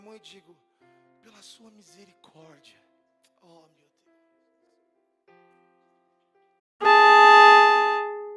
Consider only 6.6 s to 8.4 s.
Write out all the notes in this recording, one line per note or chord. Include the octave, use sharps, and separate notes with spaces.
G#4 A5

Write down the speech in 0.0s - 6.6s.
mão e digo: pela sua misericórdia, oh meu Deus.